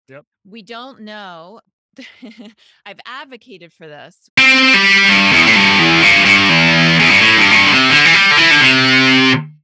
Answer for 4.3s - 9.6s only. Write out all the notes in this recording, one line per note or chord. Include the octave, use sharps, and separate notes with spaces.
C4
G3
G2
E2
A2
G2
E2
G2
G2
E2
E2
G2
A2
G2
A2
G2
D3
C3
D3
E3
G3
D3
E3
D3
C3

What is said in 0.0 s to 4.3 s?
Yep. We don't know I've advocated for this.